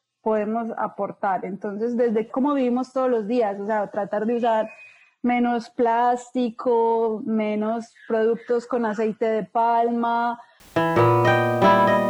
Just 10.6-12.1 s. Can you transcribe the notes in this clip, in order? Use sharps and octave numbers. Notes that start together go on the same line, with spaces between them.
E3
A#2 B3
D#5 G5
G3 E4
D#5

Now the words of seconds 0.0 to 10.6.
podemos aportar. Entonces, desde cómo vivimos todos los días, o sea, tratar de usar menos plástico, menos productos con aceite de palma,